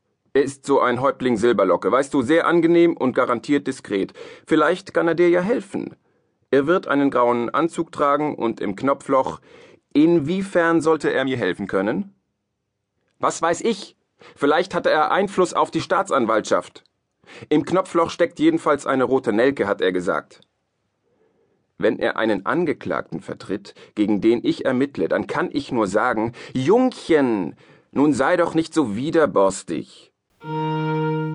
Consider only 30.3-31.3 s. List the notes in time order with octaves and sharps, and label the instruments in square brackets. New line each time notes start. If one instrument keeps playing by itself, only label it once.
[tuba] D#3 [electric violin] A#4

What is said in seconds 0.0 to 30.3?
Er ist so ein Häuptling Silberlocke, weißt du, sehr angenehm und garantiert diskret. Vielleicht kann er dir ja helfen. Er wird einen grauen Anzug tragen und im Knopfloch. Inwiefern sollte er mir helfen können? Was weiß ich? Vielleicht hatte er Einfluss auf die Staatsanwaltschaft. Im Knopfloch steckt jedenfalls eine rote Nelke, hat er gesagt. Wenn er einen Angeklagten vertritt, gegen den ich ermittle, dann kann ich nur sagen, Jungchen, nun sei doch nicht so widerborstig.